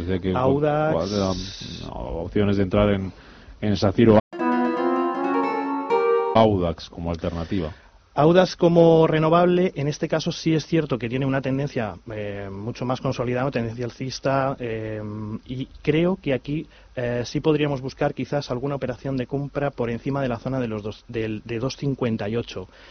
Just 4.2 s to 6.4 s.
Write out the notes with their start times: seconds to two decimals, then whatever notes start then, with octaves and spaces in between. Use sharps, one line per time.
4.33 F4
4.39 B3 E4
4.52 F4
4.65 E4
4.77 C4 F4
4.96 F4
5.14 C#4 F4
5.24 F#4
5.34 A#4
5.43 A4
5.53 C#4
5.90 G4 A#4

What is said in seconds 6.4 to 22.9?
Audax como alternativa. Audax como renovable, en este caso sí es cierto que tiene una tendencia eh, mucho más consolidada, tendencia alcista, eh, y creo que aquí eh, sí podríamos buscar quizás alguna operación de compra por encima de la zona de los dos, de 2.58.